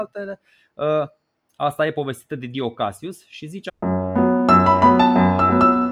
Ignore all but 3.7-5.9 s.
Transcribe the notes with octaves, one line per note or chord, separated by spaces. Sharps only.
F#2
F#3 B3
F#2 E6
B5
F#3 B3 B5
A5
F#2
E6
F#3 B3
E6